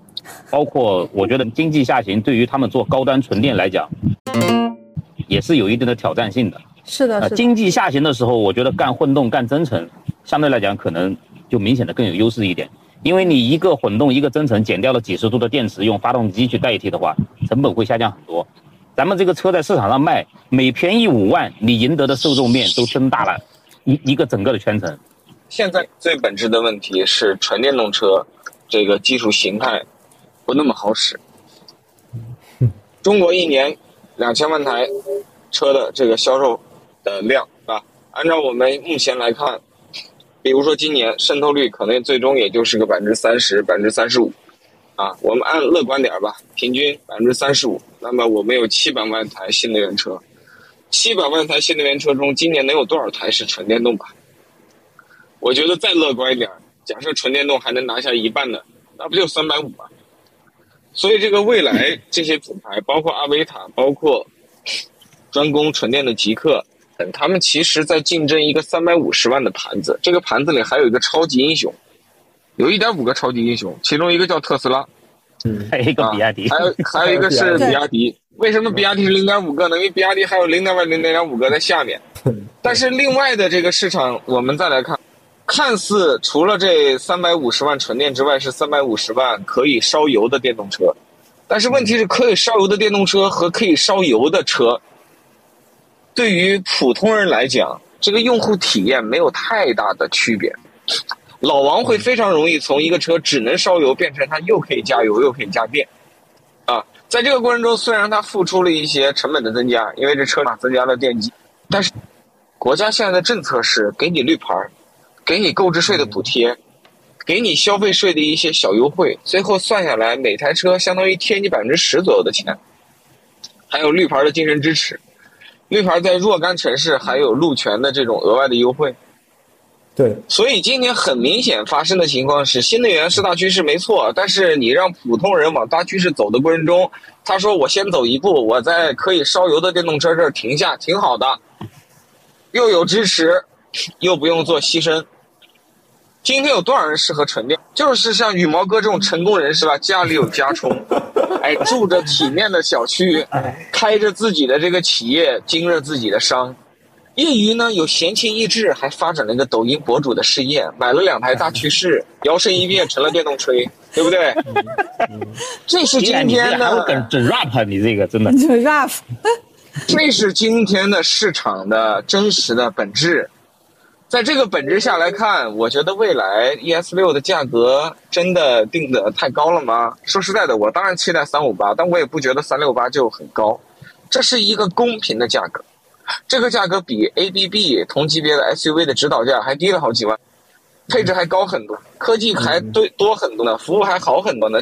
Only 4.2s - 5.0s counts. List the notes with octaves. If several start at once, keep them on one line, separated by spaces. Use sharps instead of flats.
C4
A#2
F3
A#3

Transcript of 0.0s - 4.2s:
包括我觉得经济下行对于他们做高端纯电来讲，